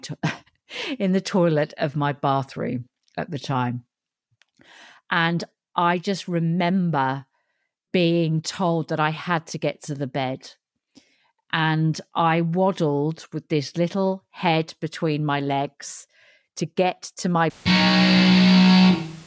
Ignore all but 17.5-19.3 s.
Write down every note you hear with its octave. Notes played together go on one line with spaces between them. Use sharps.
F#3 D#4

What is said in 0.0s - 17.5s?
to- in the toilet of my bathroom at the time. And I just remember being told that I had to get to the bed. And I waddled with this little head between my legs to get to my